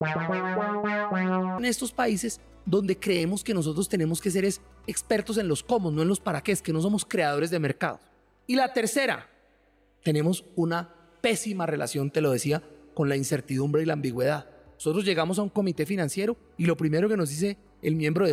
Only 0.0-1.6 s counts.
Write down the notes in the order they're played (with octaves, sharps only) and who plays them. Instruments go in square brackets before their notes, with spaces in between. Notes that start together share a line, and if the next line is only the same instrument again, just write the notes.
[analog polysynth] D#3
E3
F#3
F#3
G#3
G#3
F#3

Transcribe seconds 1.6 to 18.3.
en estos países donde creemos que nosotros tenemos que ser expertos en los cómo, no en los para qué, que no somos creadores de mercado. Y la tercera, tenemos una pésima relación, te lo decía, con la incertidumbre y la ambigüedad. Nosotros llegamos a un comité financiero y lo primero que nos dice el miembro de